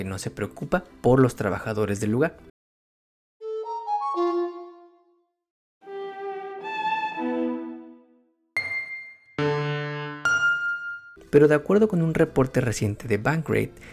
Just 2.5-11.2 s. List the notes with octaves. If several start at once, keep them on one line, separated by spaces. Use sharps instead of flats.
A4
A#5
G#5
C#6
F4
G4
A5
B3 E4
C7
D3
F6